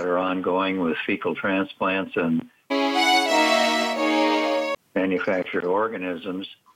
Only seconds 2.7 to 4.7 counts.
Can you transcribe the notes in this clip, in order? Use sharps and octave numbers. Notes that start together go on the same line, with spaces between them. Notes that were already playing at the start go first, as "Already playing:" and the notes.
Already playing: C#4 E4 G#4
F#5
A#3 D#4 F#4 E5
A#3 D#4 G#4 C#5
C#5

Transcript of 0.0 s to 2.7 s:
are ongoing with fecal transplants and